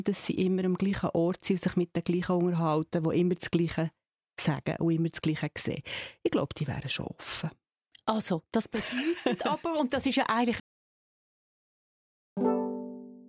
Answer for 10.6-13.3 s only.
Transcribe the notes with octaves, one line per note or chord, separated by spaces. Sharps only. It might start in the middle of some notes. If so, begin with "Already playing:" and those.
G3 B3 A4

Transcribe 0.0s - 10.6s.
dass sie immer am gleichen Ort sind und sich mit den gleichen unterhalten, die immer das Gleiche sagen und immer das Gleiche sehen. Ich glaube, die wären schon offen. Also, das bedeutet aber, und das ist ja eigentlich